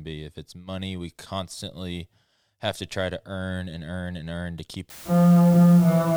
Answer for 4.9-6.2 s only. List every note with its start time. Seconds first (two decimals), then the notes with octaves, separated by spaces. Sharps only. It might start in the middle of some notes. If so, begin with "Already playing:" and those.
5.08 F3
5.52 F3
5.83 E3